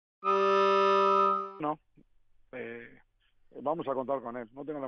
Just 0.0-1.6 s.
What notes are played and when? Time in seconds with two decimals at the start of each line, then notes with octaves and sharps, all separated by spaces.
0.25 G3 D#6 E6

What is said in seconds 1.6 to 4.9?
no, vamos a contar con él, no tengo la